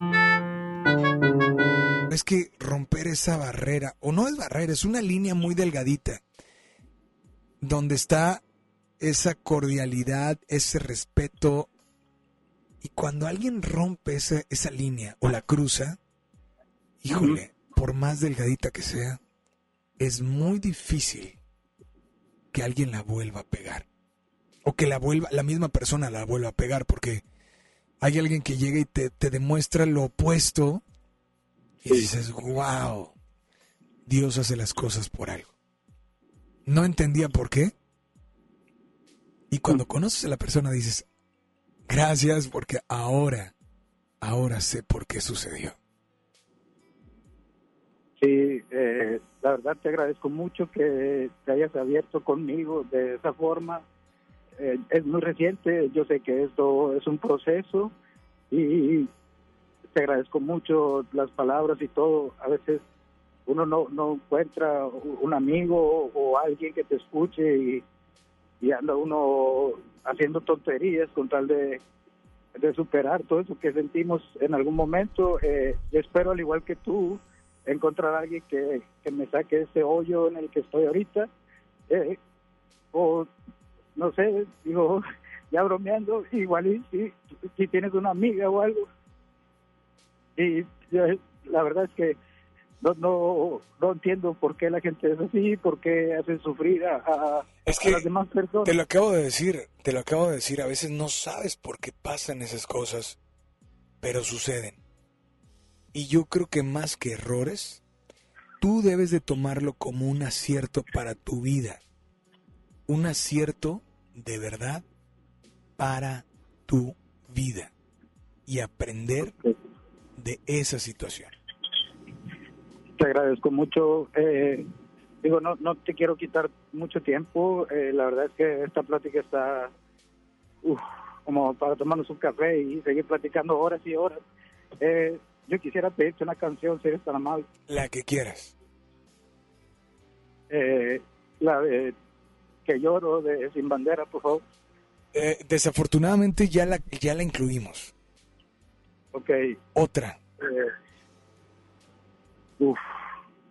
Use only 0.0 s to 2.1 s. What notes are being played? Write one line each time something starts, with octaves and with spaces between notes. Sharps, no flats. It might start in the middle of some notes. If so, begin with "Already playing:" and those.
Already playing: F3
A4
D3 B4
C#5
C#3 B4
C#5
D3 B4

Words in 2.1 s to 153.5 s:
es que romper esa barrera, o no es barrera, es una línea muy delgadita, donde está esa cordialidad, ese respeto, y cuando alguien rompe esa, esa línea o la cruza, híjole, por más delgadita que sea, es muy difícil que alguien la vuelva a pegar. O que la vuelva, la misma persona la vuelva a pegar, porque hay alguien que llega y te, te demuestra lo opuesto y dices, wow, Dios hace las cosas por algo. No entendía por qué. Y cuando conoces a la persona dices, gracias porque ahora, ahora sé por qué sucedió. Sí, eh, la verdad te agradezco mucho que te hayas abierto conmigo de esa forma. Eh, es muy reciente, yo sé que esto es un proceso y te agradezco mucho las palabras y todo. A veces uno no, no encuentra un amigo o, alguien que te escuche y, y anda uno haciendo tonterías con tal de, de superar todo eso que sentimos en algún momento. Eh, espero, al igual que tú, encontrar a alguien que, que me saque ese hoyo en el que estoy ahorita. Eh, o, no sé, digo, ya bromeando, igual y si, si tienes una amiga o algo. Y la verdad es que no, no, no entiendo por qué la gente es así, por qué hacen sufrir a, a- Es a que las demás personas. te lo acabo de decir, te lo acabo de decir, a veces no sabes por qué pasan esas cosas, pero suceden. Y yo creo que más que errores, tú debes de tomarlo como un acierto para tu vida. Un acierto de verdad para tu vida. Y aprender de esa situación. Te agradezco mucho. Eh, digo, no, no te quiero quitar mucho tiempo. Eh, la verdad es que esta plática está uf, como para tomarnos un café y seguir platicando horas y horas. Eh, yo quisiera pedirte una canción, si eres tan amable. La que quieras. Eh, la de Que lloro de Sin Bandera, por favor. Eh, desafortunadamente ya la, ya la incluimos. Ok. Otra. Eh, uf.